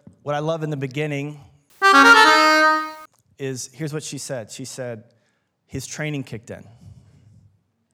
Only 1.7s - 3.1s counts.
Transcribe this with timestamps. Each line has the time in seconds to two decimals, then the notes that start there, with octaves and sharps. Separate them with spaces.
1.83 G4
1.93 C#4
2.04 A#4
2.15 A4
2.25 D#4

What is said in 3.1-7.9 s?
is here's what she said. She said, his training kicked in.